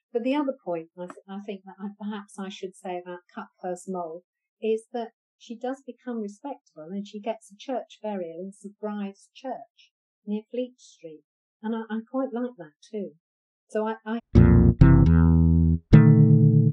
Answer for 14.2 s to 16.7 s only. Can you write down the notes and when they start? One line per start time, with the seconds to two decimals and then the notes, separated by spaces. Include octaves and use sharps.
14.35 B1 F2 A#2
14.81 F#1 C3 E3
15.06 E2
15.93 A#2 D3 D#3 A3